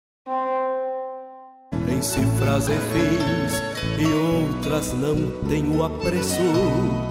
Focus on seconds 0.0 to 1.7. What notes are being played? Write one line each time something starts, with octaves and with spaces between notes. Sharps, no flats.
C4